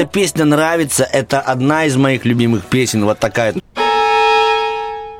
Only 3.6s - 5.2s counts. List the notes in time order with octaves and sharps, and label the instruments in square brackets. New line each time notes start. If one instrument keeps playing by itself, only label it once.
[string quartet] A4 G#5 A#5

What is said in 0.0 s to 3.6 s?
эта песня нравится. Это одна из моих любимых песен, вот такая Да?